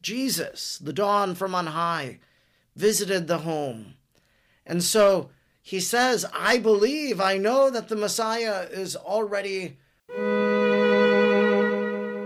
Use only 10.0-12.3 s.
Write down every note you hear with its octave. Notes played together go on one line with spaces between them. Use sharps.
G#3 B4